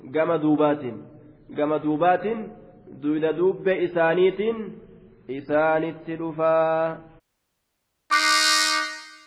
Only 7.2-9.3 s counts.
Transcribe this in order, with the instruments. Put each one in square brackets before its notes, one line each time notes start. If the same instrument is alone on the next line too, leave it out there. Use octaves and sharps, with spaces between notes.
[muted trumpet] D#4 [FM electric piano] D6 F#6 C7